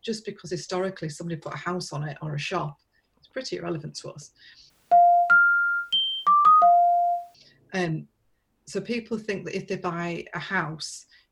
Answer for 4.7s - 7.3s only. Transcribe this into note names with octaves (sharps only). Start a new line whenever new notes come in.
F5
F6
G7
D6
D#6
F5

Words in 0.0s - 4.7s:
Just because historically somebody put a house on it or a shop, it's pretty irrelevant to us.